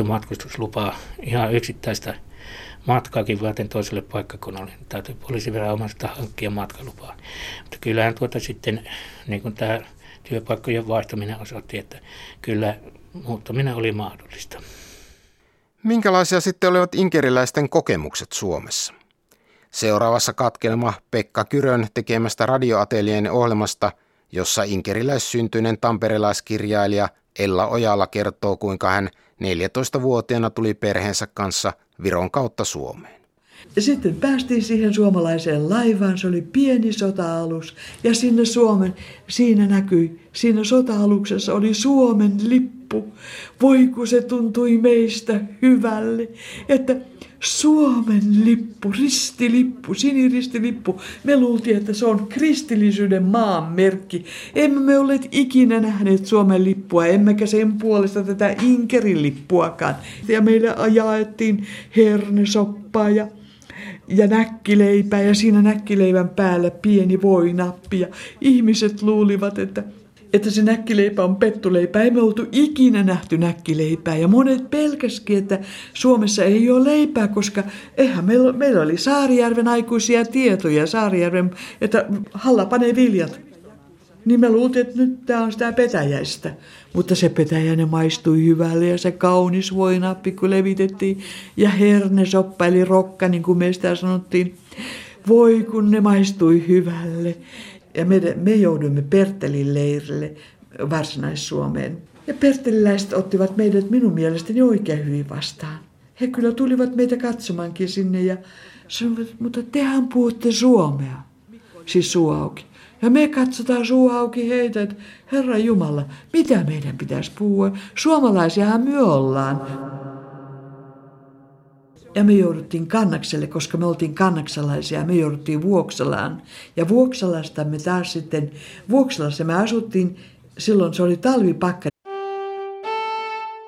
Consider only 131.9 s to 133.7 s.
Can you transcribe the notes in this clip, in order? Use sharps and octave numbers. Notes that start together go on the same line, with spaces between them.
G4
A4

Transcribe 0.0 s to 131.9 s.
matkustuslupaa ihan yksittäistä matkaakin varten toiselle paikkakunnalle, niin täytyy poliisiviranomaiselta hankkia matkalupaa. Mutta kyllähän tuota sitten, niin kuin tämä työpaikkojen vaihtaminen osoitti, että kyllä muuttaminen oli mahdollista. Minkälaisia sitten olivat inkeriläisten kokemukset Suomessa? Seuraavassa katkelma Pekka Kyrön tekemästä radioatelien ohjelmasta, jossa inkeriläissyntyinen tamperelaiskirjailija Ella Ojala kertoo, kuinka hän 14-vuotiaana tuli perheensä kanssa Viron kautta Suomeen. Sitten päästiin siihen suomalaiseen laivaan, se oli pieni sota-alus ja sinne Suomen, siinä näkyi, siinä sota-aluksessa oli Suomen lippu. Voi kun se tuntui meistä hyvälle, että Suomen lippu, ristilippu, siniristilippu. Me luultiin, että se on kristillisyyden maan merkki. Emme me olleet ikinä nähneet Suomen lippua, emmekä sen puolesta tätä Inkerin lippuakaan. Ja meille jaettiin hernesoppaa ja ja näkkileipää ja siinä näkkileivän päällä pieni voinappi. Ja ihmiset luulivat, että että se näkkileipä on pettuleipä. Emme oltu ikinä nähty näkkileipää ja monet pelkäskin, että Suomessa ei ole leipää, koska eihän meillä, meillä oli Saarijärven aikuisia tietoja, Saarijärven, että Halla panee viljat. Niin me luultiin, että nyt tämä on sitä petäjäistä. Mutta se petäjäinen maistui hyvälle ja se kaunis voinappi, kun levitettiin. Ja hernesoppa eli rokka, niin kuin meistä sanottiin. Voi kun ne maistui hyvälle. Ja me, me jouduimme Pertelin leirille Varsinais-Suomeen. Ja perteliläiset ottivat meidät minun mielestäni oikein hyvin vastaan. He kyllä tulivat meitä katsomankin sinne ja sanoivat, mutta tehän puhutte suomea. Siis suu auki. Ja me katsotaan suu auki heitä, että Herra Jumala, mitä meidän pitäisi puhua? Suomalaisiahan me ollaan. Ja me jouduttiin kannakselle, koska me oltiin kannaksalaisia, me jouduttiin Vuoksalaan. Ja Vuoksalasta me taas sitten, Vuoksalassa me asuttiin, silloin se oli talvipakka,